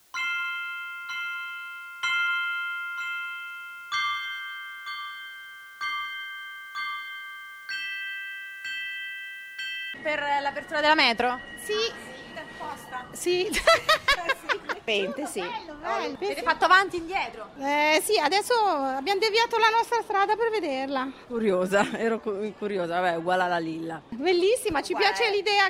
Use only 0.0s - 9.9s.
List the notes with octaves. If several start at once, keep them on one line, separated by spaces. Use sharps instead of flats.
C6 F6 C7 E7 G7
C6 F6 C7 E7 G7
C6 F6 C7 E7 G7
C6 F6 C7 E7 G7
D6 G6 C7 G7
D6 G6 C7 G7
D6 G6 C7 G7
D6 G6 C7 G7
G6 B6 E7 G7
G6 B6 E7 G7
G6 B6 E7 G7